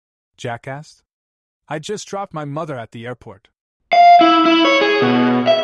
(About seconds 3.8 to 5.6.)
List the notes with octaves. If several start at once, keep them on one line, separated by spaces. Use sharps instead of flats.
F5
E4
E4
C#5
G#4
B2
E5